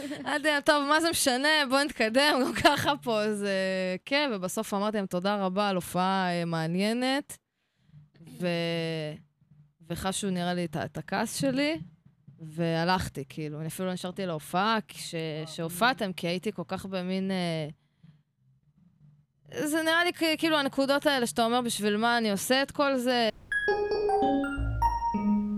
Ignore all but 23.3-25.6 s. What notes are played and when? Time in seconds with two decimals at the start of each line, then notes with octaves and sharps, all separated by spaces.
23.52 G#6
23.68 G#4
23.91 G#4
24.09 G5
24.22 C#4
24.44 F6
24.57 A1
24.82 A#5
25.14 G#3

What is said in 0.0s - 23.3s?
אמרתי להם, טוב, מה זה משנה, בואו נתקדם, גם ככה פה זה... כן, ובסוף אמרתי להם תודה רבה על הופעה אה, מעניינת, ו... וחשו נראה לי את, את הכעס שלי, והלכתי, כאילו, אני אפילו לא נשארתי להופעה כש... שהופעתם, כי הייתי כל כך במין... אה, זה נראה לי כאילו הנקודות האלה שאתה אומר, בשביל מה אני עושה את כל זה,